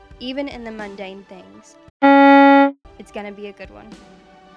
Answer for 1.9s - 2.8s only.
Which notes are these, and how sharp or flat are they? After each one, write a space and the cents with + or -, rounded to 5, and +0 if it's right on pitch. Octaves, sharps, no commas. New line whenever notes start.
C#4 +5